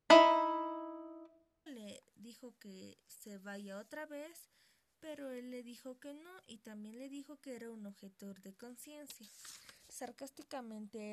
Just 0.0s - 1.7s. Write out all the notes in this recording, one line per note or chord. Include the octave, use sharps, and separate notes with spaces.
D#4 E4 B5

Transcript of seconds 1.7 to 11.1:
le dijo que se vaya otra vez pero él le dijo que no y también le dijo que era un objetor de conciencia. Sarcásticamente